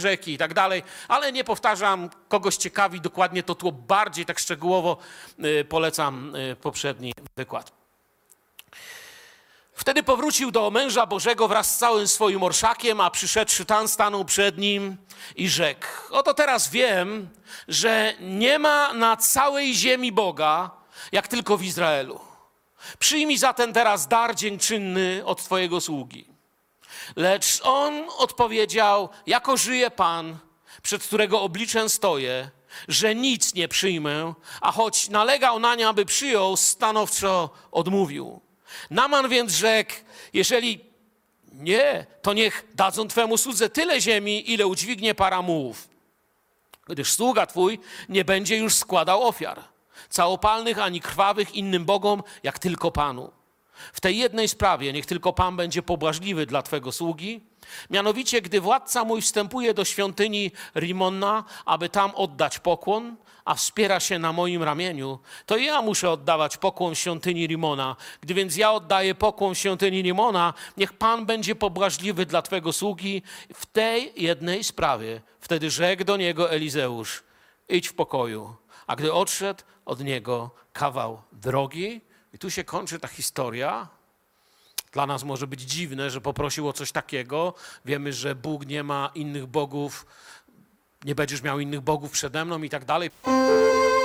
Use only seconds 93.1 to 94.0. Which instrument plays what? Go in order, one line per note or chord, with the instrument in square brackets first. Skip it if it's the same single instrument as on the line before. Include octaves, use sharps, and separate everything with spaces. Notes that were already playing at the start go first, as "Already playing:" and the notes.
[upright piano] C4 [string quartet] C5
[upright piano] A4
A4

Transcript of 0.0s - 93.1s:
rzeki i tak dalej. Ale nie powtarzam, kogoś ciekawi dokładnie to tło bardziej tak szczegółowo y, polecam y, poprzedni wykład. Wtedy powrócił do męża Bożego wraz z całym swoim orszakiem, a przyszedłszy tam stanął przed nim i rzekł: Oto teraz wiem, że nie ma na całej ziemi Boga, jak tylko w Izraelu. Przyjmij zatem teraz dar dziękczynny od Twojego sługi. Lecz on odpowiedział: Jako żyje Pan, przed którego obliczem stoję, że nic nie przyjmę, a choć nalegał na nie, aby przyjął, stanowczo odmówił. Naman więc rzekł, jeżeli nie, to niech dadzą Twemu słudze tyle ziemi, ile udźwignie para mułów, gdyż sługa Twój nie będzie już składał ofiar, całopalnych ani krwawych innym bogom, jak tylko Panu. W tej jednej sprawie niech tylko Pan będzie pobłażliwy dla Twego sługi, mianowicie gdy władca mój wstępuje do świątyni Rimonna, aby tam oddać pokłon, a wspiera się na moim ramieniu, to ja muszę oddawać pokłon świątyni Rimona. Gdy więc ja oddaję pokłon świątyni Rimona, niech Pan będzie pobłażliwy dla Twego sługi w tej jednej sprawie. Wtedy rzekł do niego Elizeusz, idź w pokoju. A gdy odszedł od niego kawał drogi, i tu się kończy ta historia. Dla nas może być dziwne, że poprosił o coś takiego. Wiemy, że Bóg nie ma innych bogów, nie będziesz miał innych bogów przede mną i tak dalej.